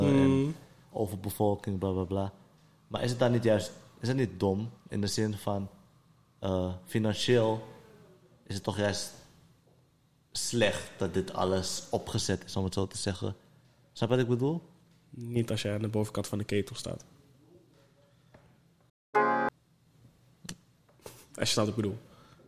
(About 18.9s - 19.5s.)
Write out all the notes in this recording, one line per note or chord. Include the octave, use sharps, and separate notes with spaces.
C#3 F3 G#3 A#3 C#4 G4 G#4